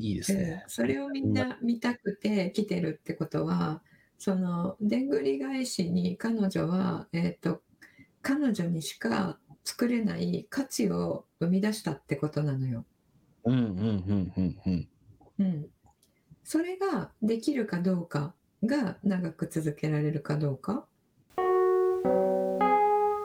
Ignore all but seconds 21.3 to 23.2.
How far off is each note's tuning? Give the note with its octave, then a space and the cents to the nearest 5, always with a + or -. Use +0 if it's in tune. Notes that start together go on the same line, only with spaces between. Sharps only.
F#4 +0 A#4 -45
F#3 +45 C4 -40
G#4 +0 G#5 -20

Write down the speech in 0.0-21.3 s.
いいですねうん。それをみんな見たくて来てるってことは、その、でんぐり返しに彼女は、えっ、と、彼女にしか作れない価値を生み出したってことなのよ。うんうんうんうんうん。うん。それができるかどうかが長く続けられるかどうか。